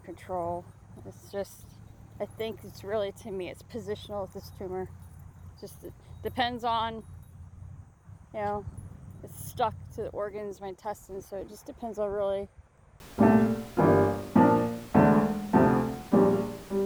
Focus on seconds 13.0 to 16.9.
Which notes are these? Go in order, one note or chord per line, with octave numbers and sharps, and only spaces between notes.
C2 A#2 A3
G1 G2 E3 A#3 F4
A#2 F3 A#3 D4
E1 D2 D3 A3 D4
D2 C3 F3 A3
A#1 A#2 G3
G3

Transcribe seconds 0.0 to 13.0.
control. It's just, I think it's really, to me, it's positional with this tumor. Just depends on you know, it's stuck to the organs, my intestines, so it just depends on really